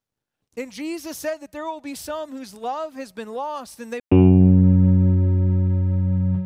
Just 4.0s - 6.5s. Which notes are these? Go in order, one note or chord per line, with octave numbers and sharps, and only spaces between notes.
F#2 F#3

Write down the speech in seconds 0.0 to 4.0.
And Jesus said that there will be some whose love has been lost and they